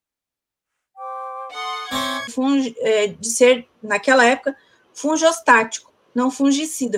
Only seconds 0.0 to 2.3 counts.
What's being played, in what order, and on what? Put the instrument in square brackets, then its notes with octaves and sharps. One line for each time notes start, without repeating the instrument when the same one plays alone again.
[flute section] C5 G5 D6
[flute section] A4 D#6 [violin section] F#5 C6
[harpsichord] C4 C#4 C5 [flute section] E5 D6 [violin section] C#6 G#6